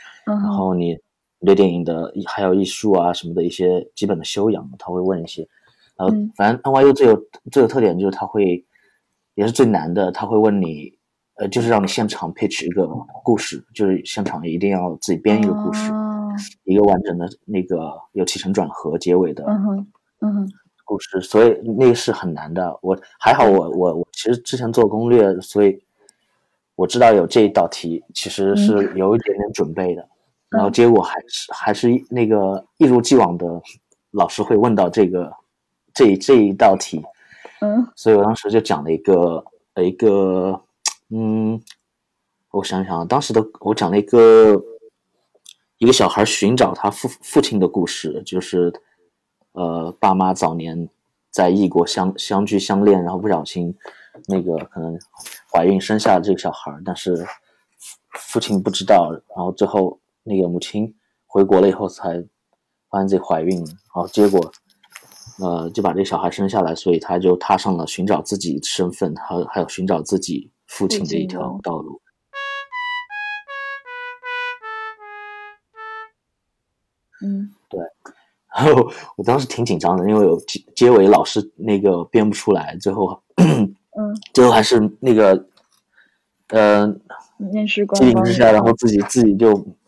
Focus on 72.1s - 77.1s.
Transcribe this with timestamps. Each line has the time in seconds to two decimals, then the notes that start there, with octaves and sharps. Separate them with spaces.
72.34 C#5
72.72 B5
73.10 G#5
73.48 C#5
73.86 B4
74.24 B4
74.63 A4
75.00 G#4
75.76 A4